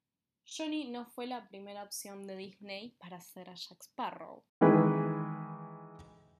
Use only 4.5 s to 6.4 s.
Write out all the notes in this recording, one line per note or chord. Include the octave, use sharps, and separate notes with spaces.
D#3 E3 G#3 B4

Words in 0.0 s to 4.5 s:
Johnny no fue la primera opción de Disney para hacer a Jack Sparrow.